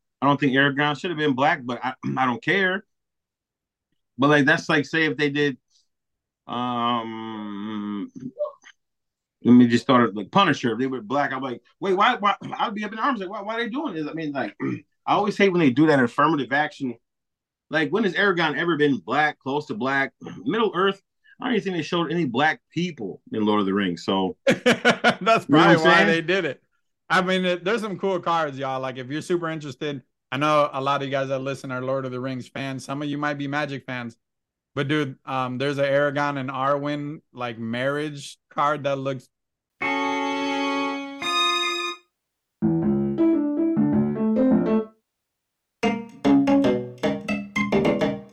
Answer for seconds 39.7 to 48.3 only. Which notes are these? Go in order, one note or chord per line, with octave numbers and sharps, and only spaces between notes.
C#4 F#4 G#4 A4
F4 D#6
E2
C#2
E4
D4
E4
D3
D2
A3
C4
A#1
A3
A#3
C#3
C#4
B2
D#3
E5
C6
D#2
E2
D#3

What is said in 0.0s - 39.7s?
I don't think Aragorn should have been black, but I, I don't care. But like that's like say if they did um let me just start like Punisher, if they were black, I'm like, wait, why why I'd be up in arms like why why are they doing this? I mean, like I always hate when they do that affirmative action. Like when has Aragorn ever been black, close to black? Middle Earth, I don't even think they showed any black people in Lord of the Rings. So that's You know probably why they did it. I mean, it, there's some cool cards, y'all. Like, if you're super interested, I know a lot of you guys that listen are Lord of the Rings fans. Some of you might be Magic fans, but dude, um, there's an Aragorn and Arwen like marriage card that looks